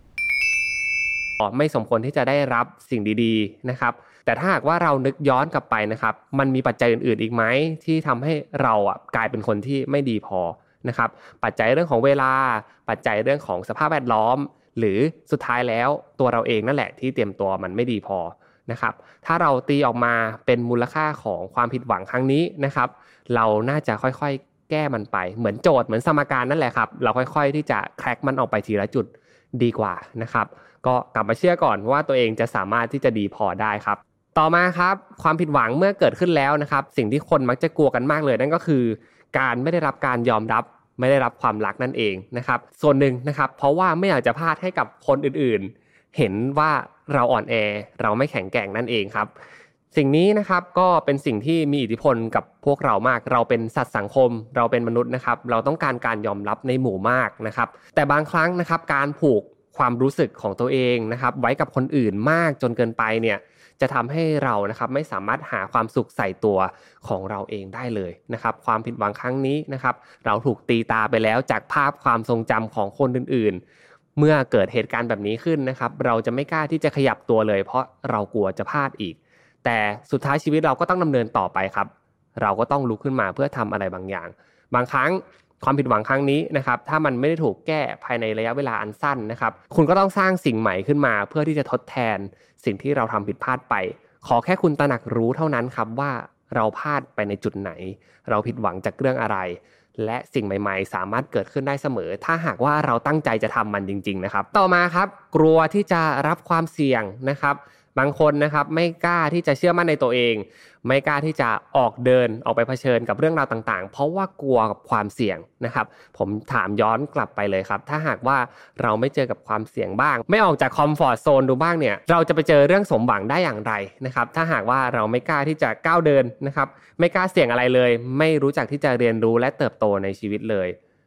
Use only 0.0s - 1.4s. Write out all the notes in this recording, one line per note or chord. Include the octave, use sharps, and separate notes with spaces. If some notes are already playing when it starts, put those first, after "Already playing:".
D7
C#7
E7
D7